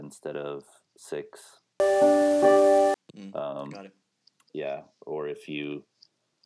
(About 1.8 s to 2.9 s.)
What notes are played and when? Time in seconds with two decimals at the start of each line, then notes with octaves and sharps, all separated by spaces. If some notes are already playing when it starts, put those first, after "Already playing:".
Already playing: G4 D5
2.01 D4
2.42 G4 D5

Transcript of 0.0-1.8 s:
instead of six.